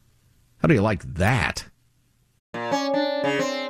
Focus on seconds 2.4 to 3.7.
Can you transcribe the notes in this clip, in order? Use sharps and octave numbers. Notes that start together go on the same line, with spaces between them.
A#2
C#4
D4
C#3
C4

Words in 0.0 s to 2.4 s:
How do you like that?